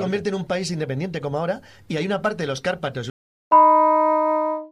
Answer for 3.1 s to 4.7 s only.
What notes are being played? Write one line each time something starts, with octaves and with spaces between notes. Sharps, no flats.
D#4 B5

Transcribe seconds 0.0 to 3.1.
convierte en un país independiente como ahora, y hay una parte de los Cárpatos y